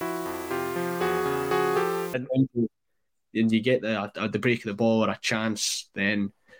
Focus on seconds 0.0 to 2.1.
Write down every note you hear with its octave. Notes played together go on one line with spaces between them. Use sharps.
F3 E4 F#4
F2
C3 F4 G4
F3
E2 F#4 G#4
C#3
F3 F#4 G#4
F3 G4 A4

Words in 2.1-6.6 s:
And, and you get the, the break of the ball or a chance, then